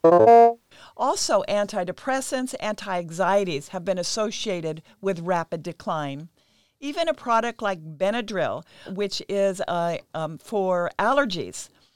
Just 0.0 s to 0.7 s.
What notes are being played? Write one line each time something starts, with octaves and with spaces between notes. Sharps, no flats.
E3
F3
A2
A#3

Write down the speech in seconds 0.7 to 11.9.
Also, antidepressants, anti anxieties have been associated with rapid decline. Even a product like Benadryl, which is uh, um, for allergies,